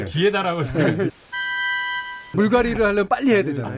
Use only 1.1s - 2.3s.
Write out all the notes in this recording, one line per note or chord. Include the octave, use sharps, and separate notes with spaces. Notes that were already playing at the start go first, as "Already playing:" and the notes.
B5 G6